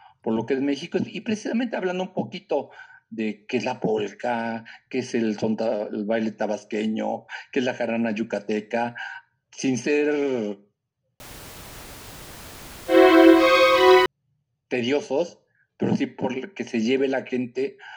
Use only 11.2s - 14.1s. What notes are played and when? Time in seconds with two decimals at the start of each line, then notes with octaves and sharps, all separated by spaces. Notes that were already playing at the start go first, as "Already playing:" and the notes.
12.86 E4 F#4 C5
13.35 C5 C#6 D#6
13.71 F#4 B5